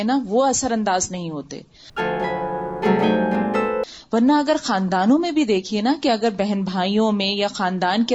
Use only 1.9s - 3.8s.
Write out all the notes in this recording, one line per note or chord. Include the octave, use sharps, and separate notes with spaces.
D2 F3 A4 G#5 F6
F#2 F3 G#5 B5
C3 F#3 G3 A3 G#4 A4
G2 F#3 A3 D#4 G5 G#5
A#2 G#3 C4
A4 B4 C5 E6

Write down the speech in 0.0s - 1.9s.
نا وہ اثر انداز نہیں ہوتے۔